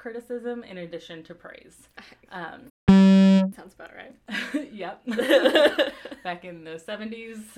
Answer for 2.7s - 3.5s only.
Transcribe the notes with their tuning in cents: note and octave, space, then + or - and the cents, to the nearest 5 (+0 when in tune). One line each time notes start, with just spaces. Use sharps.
G3 -30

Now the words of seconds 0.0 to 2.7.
criticism in addition to praise. Um,